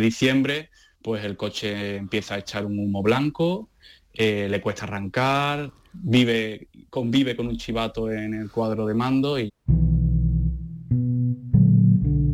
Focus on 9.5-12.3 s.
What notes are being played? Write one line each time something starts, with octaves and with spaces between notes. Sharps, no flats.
B1 D#3 E3
B2
A#2 D3 F#3 G#3
B1 D3